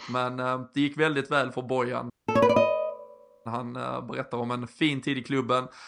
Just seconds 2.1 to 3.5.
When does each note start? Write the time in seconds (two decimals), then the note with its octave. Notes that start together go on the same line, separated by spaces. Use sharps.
2.28 A4
2.35 C#5
2.42 B4
2.49 D5
2.56 D#5